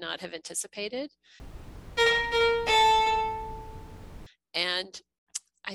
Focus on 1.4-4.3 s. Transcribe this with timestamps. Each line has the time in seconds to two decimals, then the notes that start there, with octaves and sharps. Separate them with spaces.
1.97 A#4
2.32 A#4
2.66 A4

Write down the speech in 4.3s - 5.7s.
And I